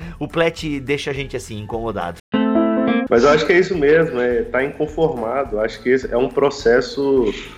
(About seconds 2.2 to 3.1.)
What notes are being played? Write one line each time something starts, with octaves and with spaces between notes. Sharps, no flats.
A3 C4
E4
C4
A#3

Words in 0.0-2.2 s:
o Plet deixa a gente assim, incomodado.